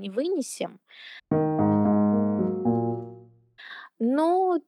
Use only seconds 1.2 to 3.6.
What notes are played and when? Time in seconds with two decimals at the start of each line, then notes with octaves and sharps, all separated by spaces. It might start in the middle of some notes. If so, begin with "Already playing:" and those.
1.31 D#3
1.59 G#2
1.85 G#2
2.12 A#3
2.39 F#3
2.65 A#2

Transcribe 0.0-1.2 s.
не вынесем,